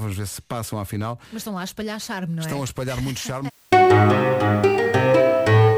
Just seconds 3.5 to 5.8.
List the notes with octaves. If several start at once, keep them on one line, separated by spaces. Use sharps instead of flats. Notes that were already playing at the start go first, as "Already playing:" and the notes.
F#4
G#2
C3
G#2
G4
A#3
C3
E4
A2